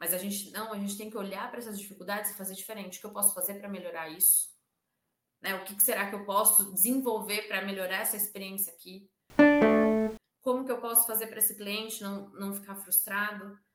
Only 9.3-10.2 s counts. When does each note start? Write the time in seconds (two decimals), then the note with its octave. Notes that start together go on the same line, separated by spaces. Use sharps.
9.39 D4
9.62 A3